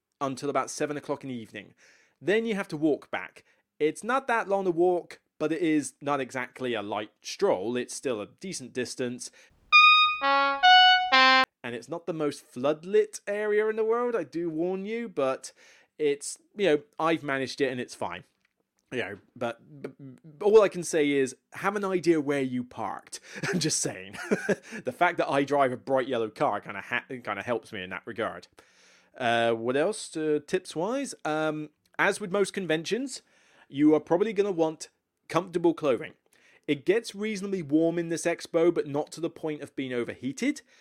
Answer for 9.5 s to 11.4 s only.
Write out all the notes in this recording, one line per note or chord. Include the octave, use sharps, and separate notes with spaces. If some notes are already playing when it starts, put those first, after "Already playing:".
D#6
C#4
F#5
C4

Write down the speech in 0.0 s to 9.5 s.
until about seven o'clock in the evening. Then you have to walk back. It's not that long a walk, but it is not exactly a light stroll. It's still a decent distance,